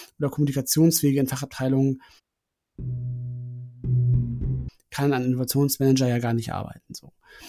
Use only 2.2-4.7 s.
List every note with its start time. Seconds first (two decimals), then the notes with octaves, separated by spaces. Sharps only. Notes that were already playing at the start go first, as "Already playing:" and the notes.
2.79 B2
3.84 B2
4.14 A#3
4.41 C2 C3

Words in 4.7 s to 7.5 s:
kann ein Innovationsmanager ja gar nicht arbeiten. So.